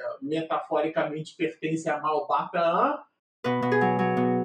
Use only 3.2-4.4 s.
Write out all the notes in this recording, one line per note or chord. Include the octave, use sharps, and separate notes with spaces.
B2 B4
B2
G#4
F#3
F#3
B2